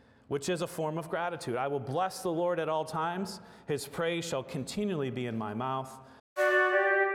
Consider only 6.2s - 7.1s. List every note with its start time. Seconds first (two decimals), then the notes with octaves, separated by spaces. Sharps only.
6.37 F#4 D5
6.72 G4